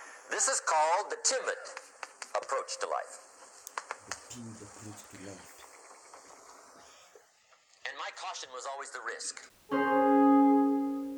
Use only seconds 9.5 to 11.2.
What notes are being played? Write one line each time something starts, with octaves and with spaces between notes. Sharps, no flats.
C#4 G#4 A#4 C5